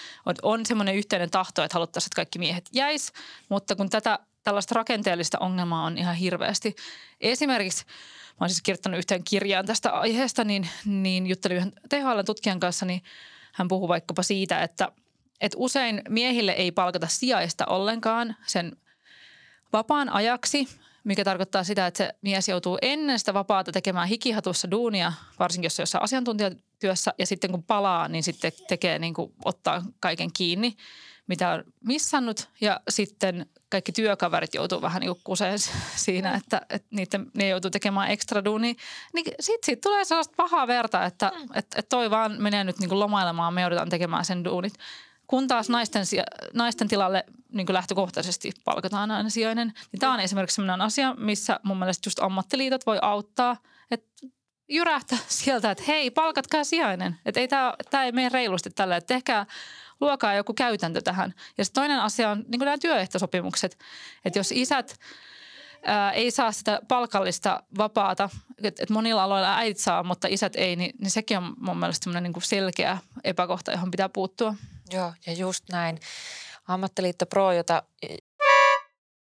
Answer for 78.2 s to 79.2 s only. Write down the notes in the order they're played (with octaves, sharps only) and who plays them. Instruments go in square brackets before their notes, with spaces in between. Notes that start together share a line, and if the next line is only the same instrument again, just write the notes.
[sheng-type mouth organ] D5
C#5
B5